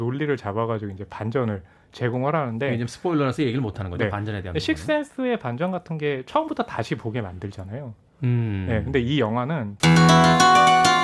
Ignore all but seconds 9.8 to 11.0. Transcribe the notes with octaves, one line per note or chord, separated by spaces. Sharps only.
E2
F#4
E4
F4
F#4
D5
F#5
F4